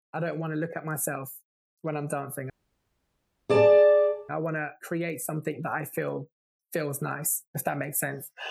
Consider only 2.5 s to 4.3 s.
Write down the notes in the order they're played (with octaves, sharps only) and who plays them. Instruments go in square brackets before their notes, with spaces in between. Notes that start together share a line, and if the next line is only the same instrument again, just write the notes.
[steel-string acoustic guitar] G#4 D5 A5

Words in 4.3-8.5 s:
I want to create something that I feel feels nice, if that makes sense.